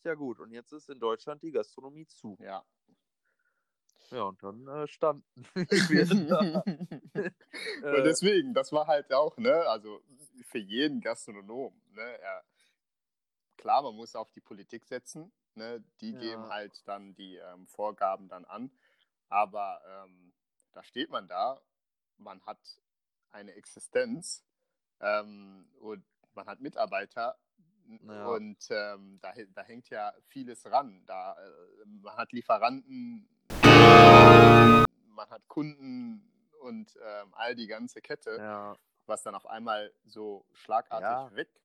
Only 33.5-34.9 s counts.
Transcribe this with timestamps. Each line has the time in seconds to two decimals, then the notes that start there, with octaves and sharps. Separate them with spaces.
33.64 D#2 A#2 D3 G#3 F#4 F#5 D#6